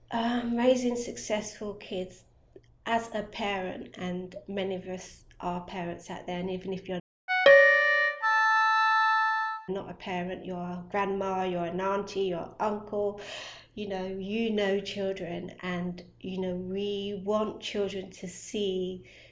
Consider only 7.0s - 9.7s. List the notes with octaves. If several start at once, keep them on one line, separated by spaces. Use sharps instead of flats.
F#5
C#5 D5 A#6
A5 E6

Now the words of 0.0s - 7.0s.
Um, raising successful kids as a parent, and many of us are parents out there, and even if you're